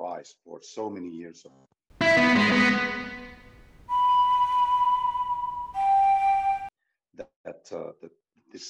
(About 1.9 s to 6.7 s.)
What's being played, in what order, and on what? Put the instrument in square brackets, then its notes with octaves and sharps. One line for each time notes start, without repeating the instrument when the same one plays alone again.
[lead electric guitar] E4
B3
G#3
B3
[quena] B5
G5